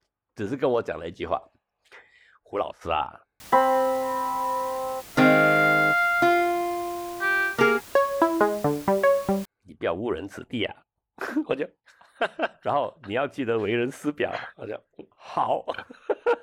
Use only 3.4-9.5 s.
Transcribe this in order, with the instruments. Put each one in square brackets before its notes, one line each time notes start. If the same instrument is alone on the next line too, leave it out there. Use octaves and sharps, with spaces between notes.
[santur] C4 B5
[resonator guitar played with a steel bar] D#3 G#3 C4 [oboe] F5
[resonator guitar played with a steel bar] F4
[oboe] G4
[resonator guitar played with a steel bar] A#3 G#4 [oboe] A#4
[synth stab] C#5
E4
G#3
D3
G3
C#5
G3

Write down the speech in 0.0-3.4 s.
只是跟我讲了一句话：“胡老师啊，